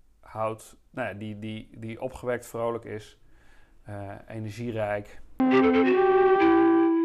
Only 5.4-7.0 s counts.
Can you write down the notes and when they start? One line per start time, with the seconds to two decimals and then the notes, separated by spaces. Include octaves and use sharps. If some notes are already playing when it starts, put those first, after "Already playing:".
Already playing: C4
5.52 G4
5.63 A4
5.73 A4
5.85 F#4
5.95 G4
6.40 E4